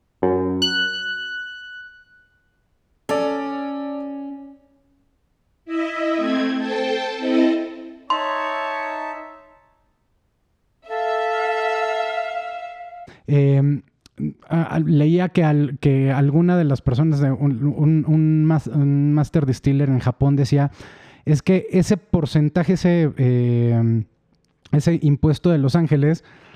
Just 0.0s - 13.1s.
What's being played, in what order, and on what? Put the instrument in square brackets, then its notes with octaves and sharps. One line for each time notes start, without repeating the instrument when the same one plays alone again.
[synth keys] F#2
F#6
[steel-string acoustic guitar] C#4 [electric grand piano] A4 D5
[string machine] E4 D#5 E5
A3 C4 G#6
A4 C5 G5 A5
C4 E4 A4 D#5
[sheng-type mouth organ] D#4 E5 A5 [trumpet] C#5 [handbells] C6
[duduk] A4 [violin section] E5 [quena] F5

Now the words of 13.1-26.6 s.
Em, leía que, que alguna de las personas de un, master distiller en Japón decía es que ese porcentaje, ese, em, ese impuesto de Los Ángeles,